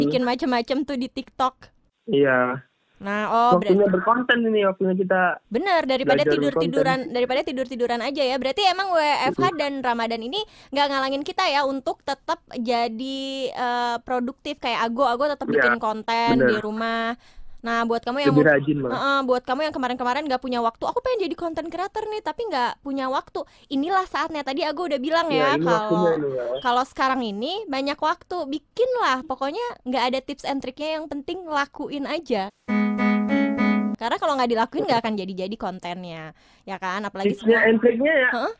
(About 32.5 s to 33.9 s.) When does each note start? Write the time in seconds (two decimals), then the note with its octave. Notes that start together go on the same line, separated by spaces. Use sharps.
32.68 G#3 B3
32.98 G#3 B3
33.28 A3 C#4
33.58 G#3 B3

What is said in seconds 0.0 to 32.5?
bikin macem-macem tuh di TikTok. iya Nah, oh berarti waktunya berkonten ini waktunya kita Benar, daripada tidur berkonten. tiduran daripada tidur tiduran aja ya. Berarti emang WFH dan Ramadan ini nggak ngalangin kita ya untuk tetap jadi eh, produktif kayak Ago. Ago tetap Iya, bikin konten benar. di rumah. Nah, buat kamu yang lebih mau rajin malah Heeh, buat kamu yang kemarin-kemarin nggak punya waktu, aku pengen jadi konten creator nih, tapi nggak punya waktu. Inilah saatnya. Tadi Ago udah bilang Iya, ya waktunya kalau ya kalau sekarang ini banyak waktu, bikinlah. Pokoknya nggak ada tips and triknya, yang penting lakuin aja.